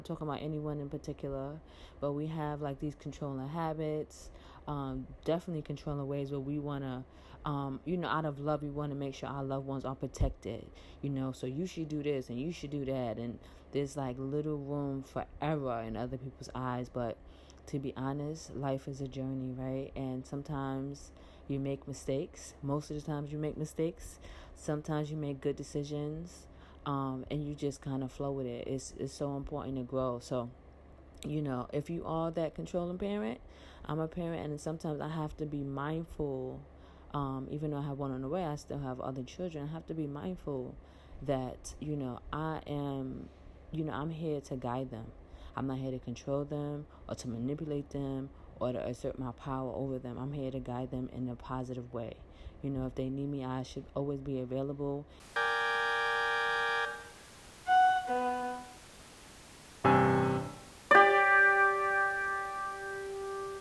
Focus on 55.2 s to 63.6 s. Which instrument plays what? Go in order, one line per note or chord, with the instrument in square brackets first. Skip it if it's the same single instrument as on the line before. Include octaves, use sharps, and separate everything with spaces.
[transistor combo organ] A#4 D5 G5 G#5
[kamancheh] F#5
B3
[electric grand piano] A1 G2 C3 G#5 E6
[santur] G4 D5